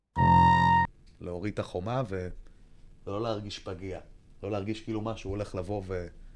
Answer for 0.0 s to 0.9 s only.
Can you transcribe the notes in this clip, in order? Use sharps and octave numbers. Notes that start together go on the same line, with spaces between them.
F1 A#5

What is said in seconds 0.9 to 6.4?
להוריד את החומה ו... ולא להרגיש פגיע. לא להרגיש כאילו משהו הולך לבוא ו...